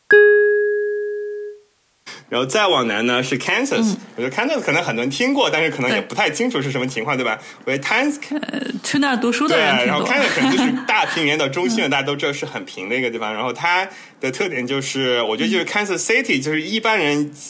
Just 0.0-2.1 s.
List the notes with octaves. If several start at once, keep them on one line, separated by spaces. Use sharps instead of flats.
G#4 G#6